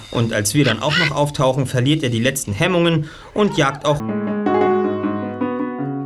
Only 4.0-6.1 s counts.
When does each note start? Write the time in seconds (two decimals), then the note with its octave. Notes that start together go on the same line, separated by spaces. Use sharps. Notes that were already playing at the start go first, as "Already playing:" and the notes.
Already playing: A2
4.09 G#3
4.27 G#3
4.46 G#2 F#4
4.54 G#4
4.61 G#3 F#4
4.84 G#2
5.03 G#2
5.22 B3
5.41 B3
5.60 B3
5.78 C#3